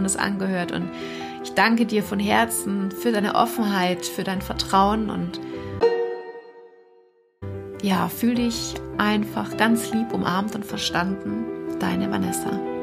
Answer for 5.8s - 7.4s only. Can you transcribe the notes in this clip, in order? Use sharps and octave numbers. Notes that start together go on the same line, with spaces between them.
F#4 A#4